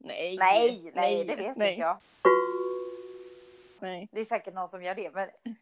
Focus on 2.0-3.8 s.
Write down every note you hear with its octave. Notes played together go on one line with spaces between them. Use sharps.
F4 F#4 B4 C#6